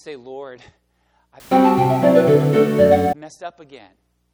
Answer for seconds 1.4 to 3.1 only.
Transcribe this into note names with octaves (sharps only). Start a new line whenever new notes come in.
G3 C4 F#4 G5
A5
C3 G5
E5
F#3 C4 E4 D5
B4
D3 A4
A3 D4 F#4 A4
F#2 D5
F#5